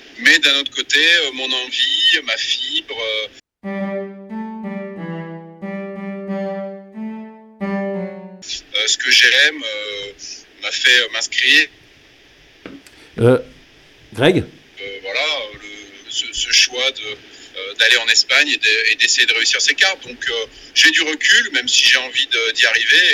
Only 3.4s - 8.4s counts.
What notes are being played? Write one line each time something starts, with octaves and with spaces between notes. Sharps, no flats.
G3
A3
G3
E3
G3
G3
G3
A3
G3
F#3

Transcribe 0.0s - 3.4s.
Mais d'un autre côté, mon envie, ma fibre,